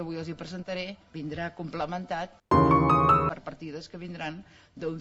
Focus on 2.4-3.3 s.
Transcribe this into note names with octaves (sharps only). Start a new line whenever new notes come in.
D#2 C#3 E3 C6
C#6
D#6
E6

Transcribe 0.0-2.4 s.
avui els hi presentaré vindrà complementat